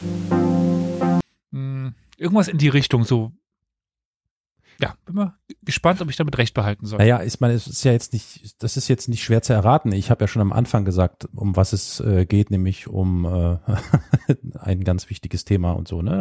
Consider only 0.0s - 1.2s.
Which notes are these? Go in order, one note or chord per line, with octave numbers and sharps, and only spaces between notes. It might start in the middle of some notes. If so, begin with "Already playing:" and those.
Already playing: G2 F3
G2 F3 C4
F3 C4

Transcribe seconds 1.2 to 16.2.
Mh, hm, irgendwas in die Richtung, so ja, bin mal gespannt, ob ich damit recht behalten soll. Naja, ich meine, es ist ja jetzt nicht, das ist jetzt nicht schwer zu erraten. Ich habe ja schon am Anfang gesagt, um was es äh, geht, nämlich um äh, ein ganz wichtiges Thema und so, ne?